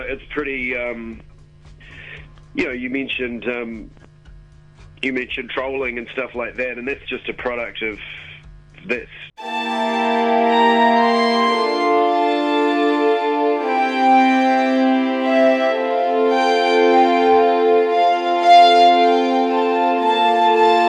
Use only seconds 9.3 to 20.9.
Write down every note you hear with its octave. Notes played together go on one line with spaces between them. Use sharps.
A#3 E4 G4 A5
A#5
C6
D4 F4 A4
A5
C4 E4 G4 G5
E5
C4 F4 A4
G5
G5
C4 F4 A4 F5
F5
G5
A5
A#3 F4 A4 A5
A5